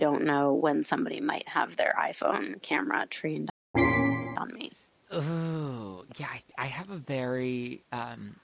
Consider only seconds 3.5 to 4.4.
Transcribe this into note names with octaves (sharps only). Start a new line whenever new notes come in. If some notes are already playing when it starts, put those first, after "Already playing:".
E2 A#2 C#4 C6 D6 B6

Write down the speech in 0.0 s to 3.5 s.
don't know when somebody might have their iPhone camera trained